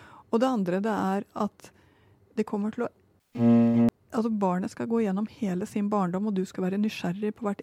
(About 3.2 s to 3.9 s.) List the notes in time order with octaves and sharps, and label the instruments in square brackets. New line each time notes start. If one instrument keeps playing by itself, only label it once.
[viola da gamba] A#2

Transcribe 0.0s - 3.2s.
Og det andre det er at det kommer til å